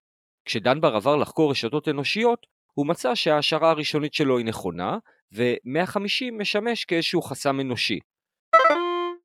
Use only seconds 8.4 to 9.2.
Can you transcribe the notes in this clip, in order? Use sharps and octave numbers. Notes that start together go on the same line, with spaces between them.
E5
C5
E5
D4
F4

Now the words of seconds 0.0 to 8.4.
כשדנבר עבר לחקור רשתות אנושיות, הוא מצא שההשערה הראשונית שלו היא נכונה, ו-150 משמש כאיזשהו חסם אנושי.